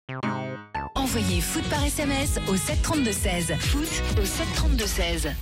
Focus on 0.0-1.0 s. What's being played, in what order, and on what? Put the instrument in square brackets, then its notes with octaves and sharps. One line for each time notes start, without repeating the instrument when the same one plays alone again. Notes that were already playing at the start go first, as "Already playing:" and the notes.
[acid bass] C3
[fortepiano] G#2 [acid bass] C3
[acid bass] C#2 [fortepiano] A5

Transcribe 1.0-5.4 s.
Envoyez foot par SMS au 732-16. Foot au 732-16.